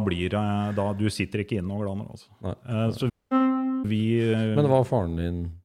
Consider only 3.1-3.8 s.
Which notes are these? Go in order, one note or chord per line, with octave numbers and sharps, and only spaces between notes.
C4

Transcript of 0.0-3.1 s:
blir det da, Du sitter ikke inne og glaner, altså. Nei. Eh, Så